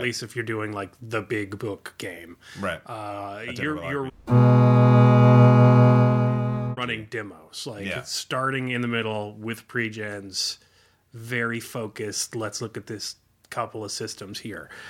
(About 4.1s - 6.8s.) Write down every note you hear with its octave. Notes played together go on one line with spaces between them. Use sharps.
B2 G#3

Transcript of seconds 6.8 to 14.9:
running demos, like Yeah. starting in the middle with pregens, very focused. Let's look at this couple of systems here,